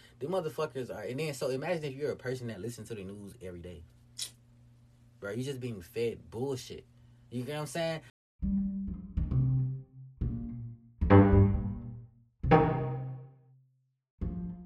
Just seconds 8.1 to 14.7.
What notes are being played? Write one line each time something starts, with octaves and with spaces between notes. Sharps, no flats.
G3
F3
D#3
C3
A#2
F2
G2
G2
A#2
C3
D#3
C3
F3